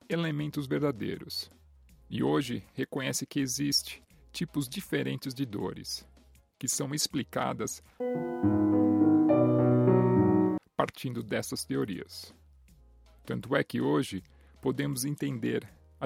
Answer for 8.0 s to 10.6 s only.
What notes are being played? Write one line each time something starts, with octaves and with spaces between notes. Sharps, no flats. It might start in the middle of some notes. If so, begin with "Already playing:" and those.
Already playing: B3 B4
F3
G#2
B3
D#3
B2 D5
B2
F#3
G#2